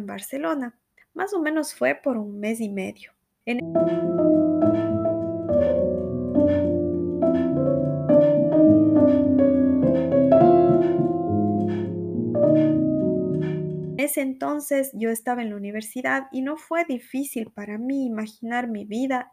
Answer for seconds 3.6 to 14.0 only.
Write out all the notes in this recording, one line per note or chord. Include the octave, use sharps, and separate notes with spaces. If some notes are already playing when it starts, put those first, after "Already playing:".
Already playing: E3
F3 E4 E5
F3
D#4 D#5
F3
A2 E4 E5
A2
E4 E5
F3
E2 D5
C#5
C5
F#3 C#5
B2
F#2 D4 D5
F3
F3
F2 E4 E5
D3
C5
C#5
D3
E3 D4 D5
E3
D#4 D#5
A2
F2 D4 D5
F2
C#5
F2
E3 C5
C3 C#5
E5
E3 F4 F5
E3
E3
G#2
F3
F3
A#2
D5
D3 D#4 D#5
F2
F#3
D#3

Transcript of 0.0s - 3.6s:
en Barcelona. Más o menos fue por un mes y medio. En